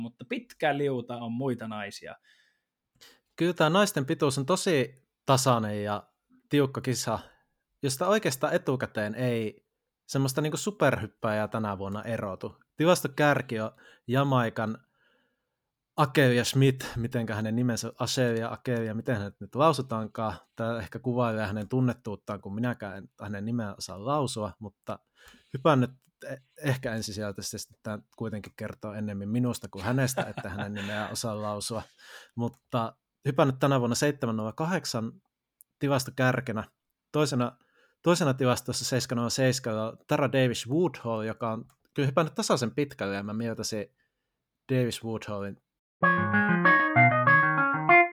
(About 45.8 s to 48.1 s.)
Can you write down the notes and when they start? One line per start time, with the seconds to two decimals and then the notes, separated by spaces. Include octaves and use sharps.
46.02 F3 C#5
46.18 G#2
46.34 G#3
46.49 F3
46.65 D#4 C#5
46.80 D#4
46.96 B2 F5
47.11 B2 D#5
47.26 D#3 C#5
47.43 D#3
47.58 C#4
47.74 D#3
47.89 F4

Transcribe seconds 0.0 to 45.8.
mutta pitkä liuta on muita naisia. Kyllä tämä naisten pituus on tosi tasainen ja tiukka kisa, josta oikeastaan etukäteen ei semmoista niinku superhyppääjää tänä vuonna erotu. Tilastokärki on Jamaikan Akevia Schmidt, miten hänen nimensä Asevia Akevia, miten hänet nyt lausutaankaan. Tämä ehkä kuvailee hänen tunnettuuttaan, kun minäkään en hänen nimeä osaa lausua, mutta hypään nyt e- ehkä ensisijaisesti tämä kuitenkin kertoo ennemmin minusta kuin hänestä, että hänen nimeä osaa lausua. Mutta hypännyt tänä vuonna 708 tilastokärkenä. Toisena, toisena tilastossa 707 Tara Davis Woodhall, joka on kyllä hypännyt tasaisen pitkälle ja mä mieltäisin Davis Woodhallin